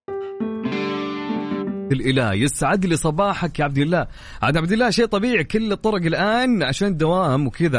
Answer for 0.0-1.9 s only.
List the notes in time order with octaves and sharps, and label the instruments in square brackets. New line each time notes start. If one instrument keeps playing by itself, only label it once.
[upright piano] G4
A3
[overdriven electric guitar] C3 [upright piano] A3
[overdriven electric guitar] D3 [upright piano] G3
[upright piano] A3
G3
G3
G3